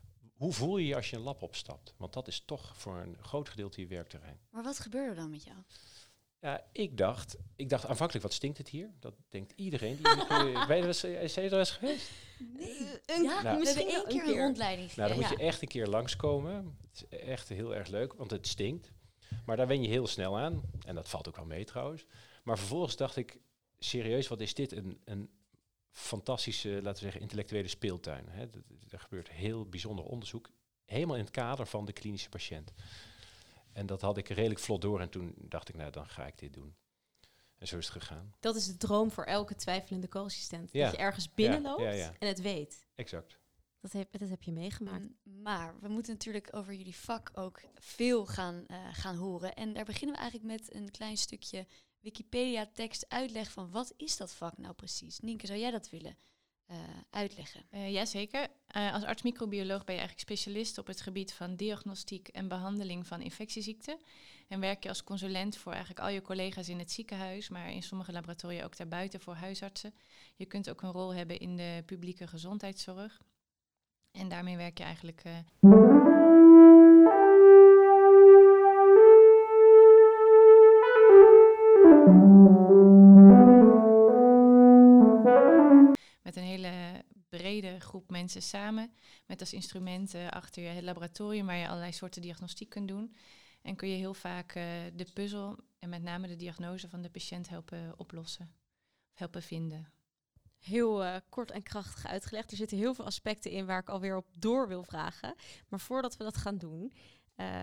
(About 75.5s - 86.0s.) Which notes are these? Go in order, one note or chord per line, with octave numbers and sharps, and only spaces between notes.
G3
A3
B3
C#4
D4
E4
A4
G4
A4
B4
A4
G4
A4
G4
E4
D4
F#3
G3
F#3
G3
G3
B3
B3
A3
B3
A3
B3
C#4
E4
D4
C#4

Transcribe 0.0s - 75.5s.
Hoe voel je je als je een lab opstapt? Want dat is toch voor een groot gedeelte je werkterrein. Maar wat gebeurde dan met jou? Ja, ik dacht, ik dacht aanvankelijk, wat stinkt het hier? Dat denkt iedereen. Die, ben je er eens, eh, is je eens geweest? Nee. Een- ja, Nou. we misschien één keer een rondleiding Nou, dan moet je echt een keer langskomen. Het is echt heel erg leuk, want het stinkt. Maar daar wen je heel snel aan. En dat valt ook wel mee trouwens. Maar vervolgens dacht ik, serieus, wat is dit? Een, een fantastische, laten we zeggen, intellectuele speeltuin. Hè? Er gebeurt heel bijzonder onderzoek. Helemaal in het kader van de klinische patiënt. En dat had ik redelijk vlot door. En toen dacht ik, nou, dan ga ik dit doen. En zo is het gegaan. Dat is de droom voor elke twijfelende co-assistent. Ja. Dat je ergens binnenloopt Ja, ja, ja. en het weet. Exact. Dat heb, dat heb je meegemaakt. Mm, Maar we moeten natuurlijk over jullie vak ook veel gaan, eh, gaan horen. En daar beginnen we eigenlijk met een klein stukje Wikipedia-tekst uitleg van wat is dat vak nou precies? Nienke, zou jij dat willen eh, uitleggen? Eh jazeker. Eh, als arts-microbioloog ben je eigenlijk specialist op het gebied van diagnostiek en behandeling van infectieziekten. En werk je als consulent voor eigenlijk al je collega's in het ziekenhuis, maar in sommige laboratoria ook daarbuiten voor huisartsen. Je kunt ook een rol hebben in de publieke gezondheidszorg. En daarmee werk je eigenlijk